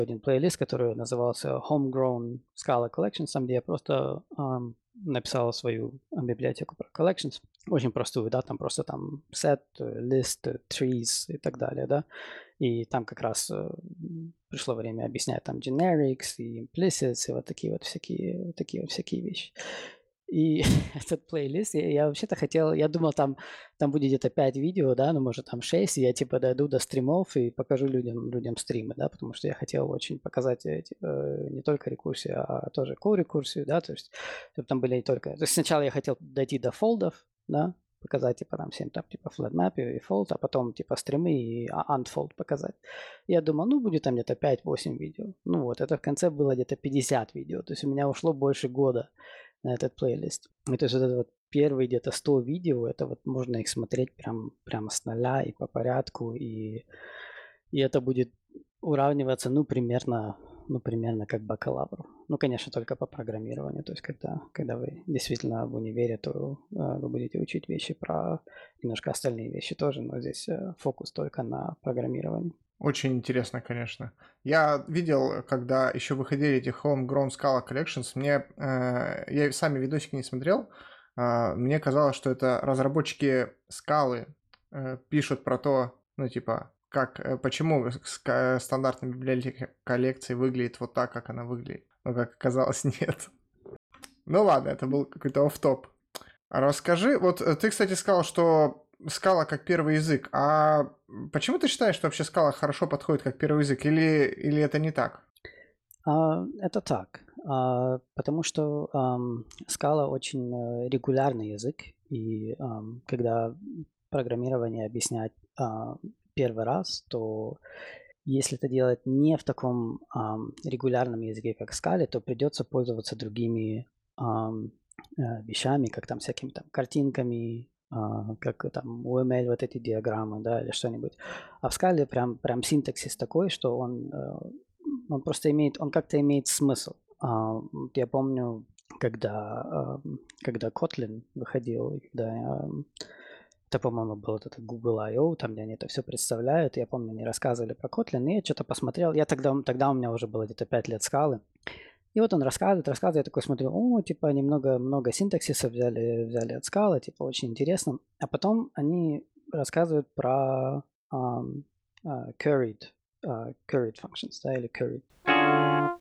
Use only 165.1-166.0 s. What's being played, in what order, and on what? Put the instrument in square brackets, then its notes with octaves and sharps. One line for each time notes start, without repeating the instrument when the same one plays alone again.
[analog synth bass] D3 [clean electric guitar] C#4 F#4 G#4 [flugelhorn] F4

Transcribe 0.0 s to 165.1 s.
один плейлист, который назывался Homegrown Scala Collections, там где я просто um, написал свою библиотеку про collections. очень простую, да, там просто там set, list, trees и так далее, да. И там как раз э, пришло время объяснять там generics и implicits и вот такие вот всякие, такие вот всякие вещи. И этот плейлист, я, я вообще-то хотел, я думал, там, там будет где-то 5 видео, да, ну, может, там 6, и я, типа, дойду до стримов и покажу людям, людям стримы, да, потому что я хотел очень показать эти, э, не только рекурсию, а тоже ко-рекурсию, да, то есть, чтобы там были не только... То есть сначала я хотел дойти до фолдов, да, показать, типа, там всем там, типа, flat map и fold, а потом, типа, стримы и unfold показать. Я думал, ну, будет там где-то 5-8 видео. Ну, вот, это в конце было где-то 50 видео, то есть у меня ушло больше года на этот плейлист. И то есть вот это вот первые где-то 100 видео, это вот можно их смотреть прям, прямо с нуля и по порядку, и, и это будет уравниваться, ну, примерно, ну, примерно как бакалавру. Ну, конечно, только по программированию. То есть, когда, когда вы действительно в универе, то э, вы будете учить вещи про немножко остальные вещи тоже, но здесь э, фокус только на программировании. Очень интересно, конечно. Я видел, когда еще выходили эти Homegrown Scala Collections, мне, э, я сами видосики не смотрел, э, мне казалось, что это разработчики скалы э, пишут про то, ну, типа, как, э, почему стандартная библиотека коллекции выглядит вот так, как она выглядит. Но, как оказалось, нет. Ну ладно, это был какой-то оф-топ. Расскажи, вот э, ты, кстати, сказал, что скала как первый язык. А почему ты считаешь, что вообще скала хорошо подходит как первый язык? Или, или это не так? А, это так. А, потому что скала очень э, регулярный язык. И когда программирование объяснять а, первый раз, то если это делать не в таком регулярном языке, как скале, то придется пользоваться другими э, вещами, как там всякими там картинками, как там UML вот эти диаграммы, да, или что-нибудь. А в скале прям, прям синтаксис такой, что он, э, он просто имеет, он как-то имеет смысл. А, я помню, когда, когда Kotlin выходил, когда это, по-моему, был вот этот Google I.O., там, где они это все представляют. Я помню, они рассказывали про Kotlin, и я что-то посмотрел. Я тогда, тогда у меня уже было где-то 5 лет скалы. И вот он рассказывает, рассказывает, я такой смотрю, о, типа, они много, синтаксиса взяли, взяли от скалы, типа, очень интересно. А потом они рассказывают про um, uh, curried, uh, curried functions, да, или curried